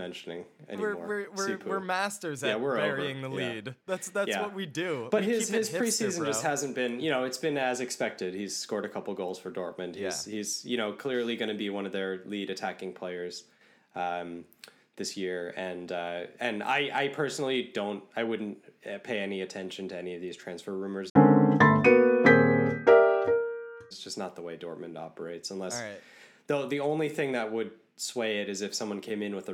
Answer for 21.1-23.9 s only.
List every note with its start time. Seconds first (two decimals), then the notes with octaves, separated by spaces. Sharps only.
21.15 D3 D#3 G#3 C4 C#4
21.60 G1 A3 B5 C6 A6
21.84 A#3 B3 F#4 C#7 D#7
22.24 D#1 A#3 C4 G#4 G6 B6
22.87 G4 A#4 D5 E5
23.27 A#4